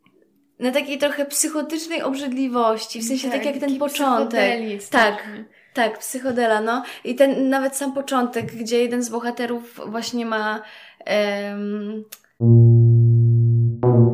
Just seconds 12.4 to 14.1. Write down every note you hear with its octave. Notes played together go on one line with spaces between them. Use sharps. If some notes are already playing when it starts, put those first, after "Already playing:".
Already playing: A#2
B2
A#2